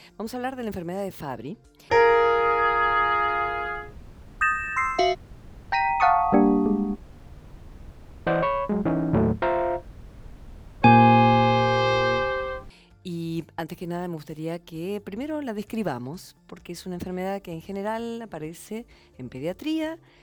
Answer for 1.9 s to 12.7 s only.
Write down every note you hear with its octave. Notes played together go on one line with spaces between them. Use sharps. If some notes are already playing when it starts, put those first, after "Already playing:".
F4 G#4 A#4
D#6 G6 A6 A#6 E7
C6 E6 C7
F#4 E5 F5
G5 A#5 B6 D#7
F5 F#5 A5 C#6 D#6
G3 A#3 D4 G4
G#3
E3 C5 D5 D#5 F#5 G6
C#5 B5 C#6
F#3 G#3
E3 C#4 D#4
D#2 A2 F#3 A3
F4 C5 E5 F5 A#5
A#2 G4 C5 G#5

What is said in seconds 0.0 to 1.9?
Vamos a hablar de la enfermedad de Fabry.